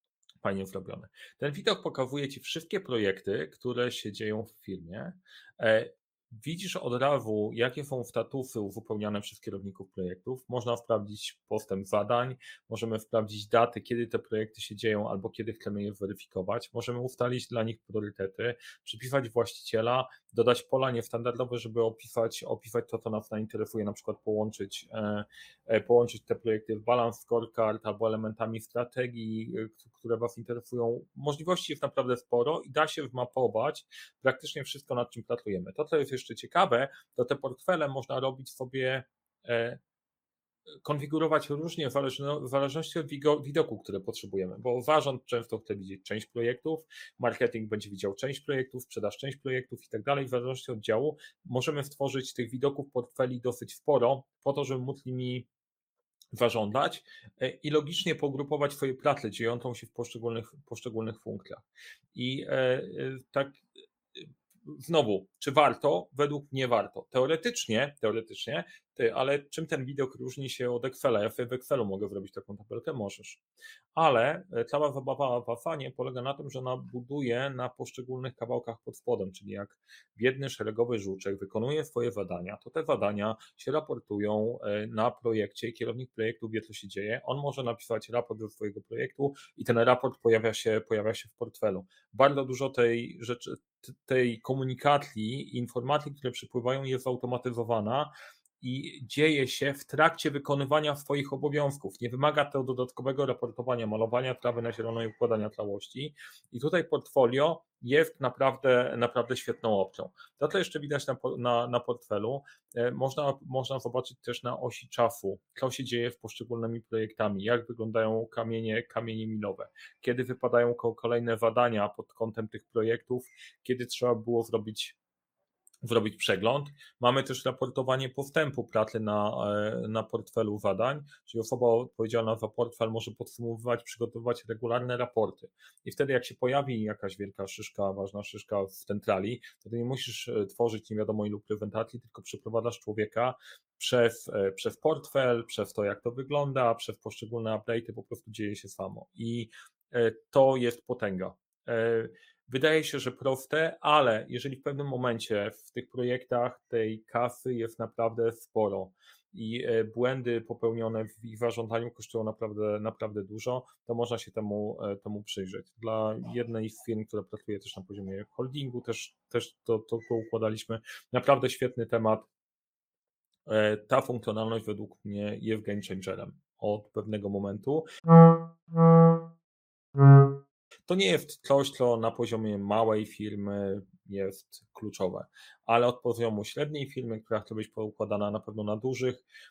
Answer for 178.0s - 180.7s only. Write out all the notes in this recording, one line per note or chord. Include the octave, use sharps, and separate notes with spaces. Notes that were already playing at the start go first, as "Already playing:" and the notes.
E3
E3
C#3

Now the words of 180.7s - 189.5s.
To nie jest coś, co na poziomie małej firmy jest kluczowe, ale od poziomu średniej firmy, która chce być poukładana na pewno na dużych,